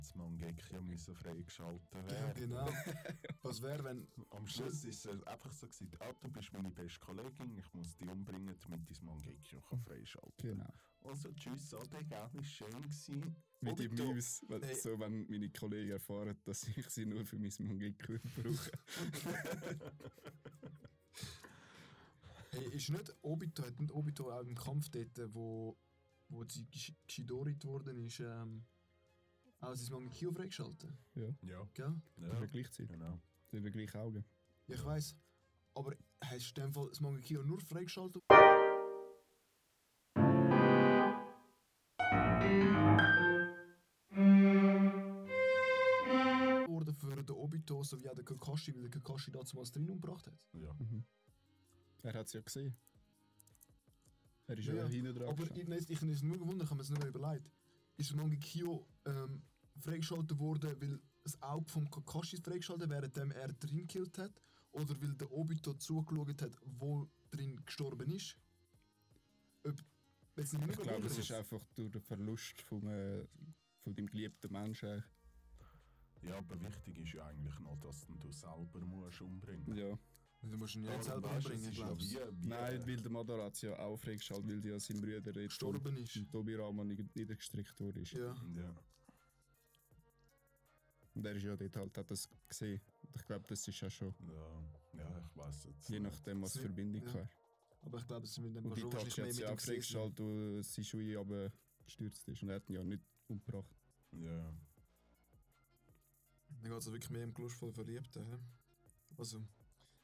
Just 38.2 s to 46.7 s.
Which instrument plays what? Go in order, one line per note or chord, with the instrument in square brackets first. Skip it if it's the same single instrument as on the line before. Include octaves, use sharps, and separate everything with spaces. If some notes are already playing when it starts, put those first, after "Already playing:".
[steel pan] G4 A#4 D5 D#5 G5 C6
[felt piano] A2 C#3 F3
[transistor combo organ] G#3 B3 G4
[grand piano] F#5
A#1
A#1
G3
G#3
G#1
A1
G6
F3
[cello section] G3
C5
C4